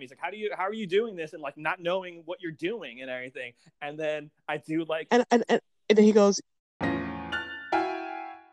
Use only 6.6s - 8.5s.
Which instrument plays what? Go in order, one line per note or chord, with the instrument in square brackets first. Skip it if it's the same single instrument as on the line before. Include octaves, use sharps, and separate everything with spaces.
[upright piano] E2 A2 F3 C#4 F4 A#6
F6 F#6 A6 F7
E4 F#4 F5 G5 G#5 F6